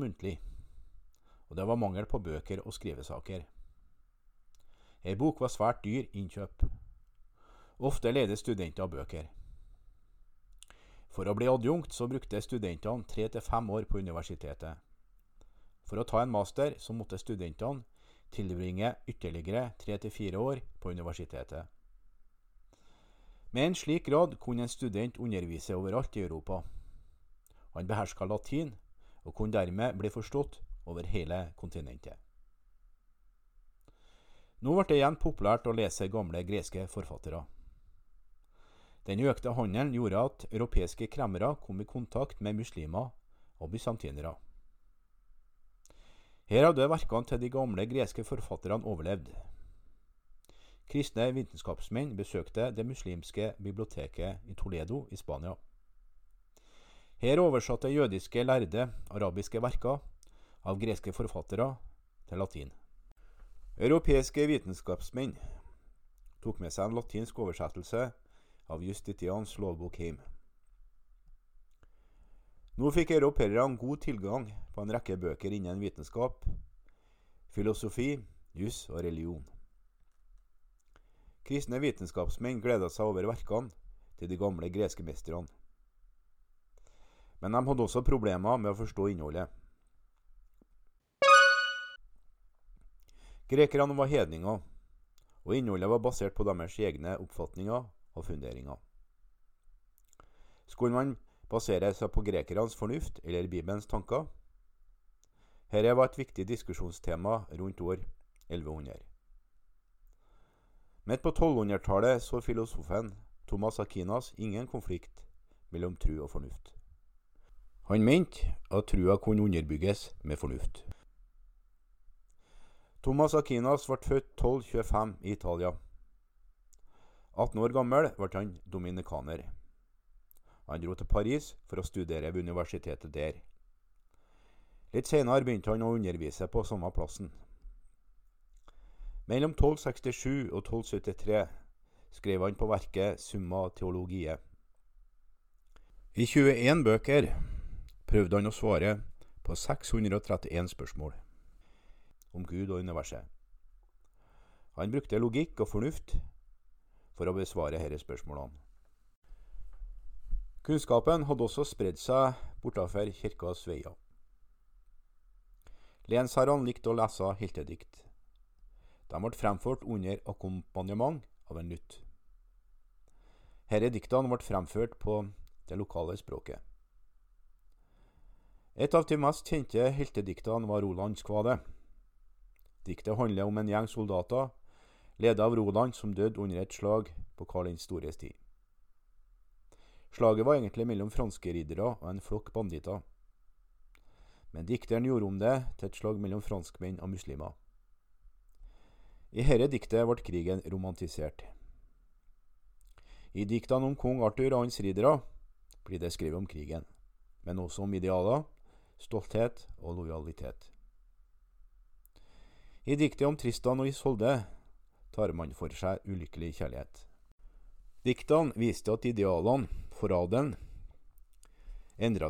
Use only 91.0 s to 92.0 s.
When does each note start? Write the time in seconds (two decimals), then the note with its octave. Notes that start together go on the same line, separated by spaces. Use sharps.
91.22 C#5
91.28 D#6
91.33 F#6